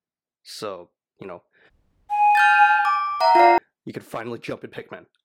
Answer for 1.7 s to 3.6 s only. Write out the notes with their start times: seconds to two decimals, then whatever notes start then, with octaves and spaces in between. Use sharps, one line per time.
2.10 G#5
2.35 F6 G6 A6
2.85 D6
3.21 E5 F#5 A#5
3.35 F4 D5 F5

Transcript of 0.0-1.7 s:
So, you know,